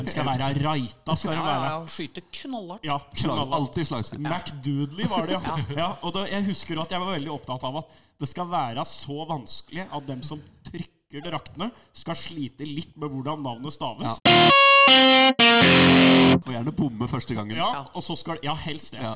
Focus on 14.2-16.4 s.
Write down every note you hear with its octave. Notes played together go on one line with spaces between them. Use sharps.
D#2 F4
C#5
C4
A#3
F2 C3